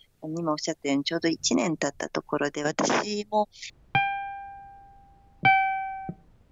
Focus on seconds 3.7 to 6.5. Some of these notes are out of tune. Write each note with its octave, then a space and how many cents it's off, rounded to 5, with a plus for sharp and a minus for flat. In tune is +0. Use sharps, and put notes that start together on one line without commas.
G5 +20
G5 -30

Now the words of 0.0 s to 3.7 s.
今おっしゃったようにちょうど1年経ったところで、私も、